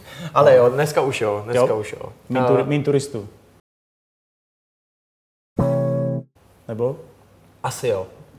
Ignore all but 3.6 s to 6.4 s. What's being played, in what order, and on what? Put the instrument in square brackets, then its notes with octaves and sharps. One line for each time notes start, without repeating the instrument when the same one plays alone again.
[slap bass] C3 E3 A3 [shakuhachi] C#5